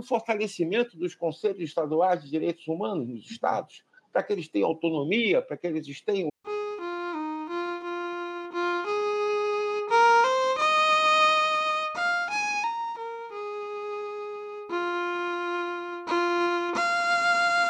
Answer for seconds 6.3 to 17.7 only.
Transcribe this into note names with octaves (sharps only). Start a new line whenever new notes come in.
G#4
F4
D#4
F4
F4
F4
G#4
A#4
C5
D#5
F5
G#5
A#5
A#4
G#4
F4
F4
F5